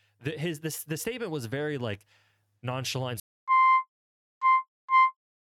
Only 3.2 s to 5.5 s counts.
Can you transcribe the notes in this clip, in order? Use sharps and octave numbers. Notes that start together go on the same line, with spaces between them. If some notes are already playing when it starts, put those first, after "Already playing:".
C6
C6
C6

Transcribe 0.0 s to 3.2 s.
the, his this the statement was very like nonchalant.